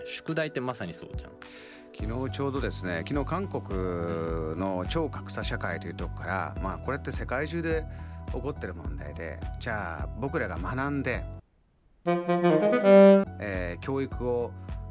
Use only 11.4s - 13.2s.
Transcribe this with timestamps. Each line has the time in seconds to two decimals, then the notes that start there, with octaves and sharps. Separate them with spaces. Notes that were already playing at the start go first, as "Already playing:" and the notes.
12.07 F3
12.28 F3
12.43 F3
12.51 D#3
12.61 G#3
12.72 B3
12.83 G3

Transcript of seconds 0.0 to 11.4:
宿題ってまさにそうじゃん。昨日ちょうどですね昨日韓国の超格差社会というとこから、まあ、これって世界中で起こってる問題でじゃあ僕らが学んで、